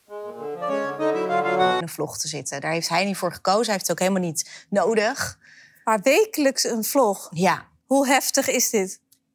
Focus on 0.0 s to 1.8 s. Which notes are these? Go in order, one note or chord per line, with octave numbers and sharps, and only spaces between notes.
G#3
A#2
D3
F3
D5
G#3 C#4 C#5
D3
D3 D#4 D#5
F#3 E4 E5
D3 F4 F5
F#3 F4 F5
B2 F#4 F#5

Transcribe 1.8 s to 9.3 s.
een vlog te zitten. Daar heeft hij niet voor gekozen. Hij heeft het ook helemaal niet nodig. Maar wekelijks een vlog. Ja, Hoe heftig is dit?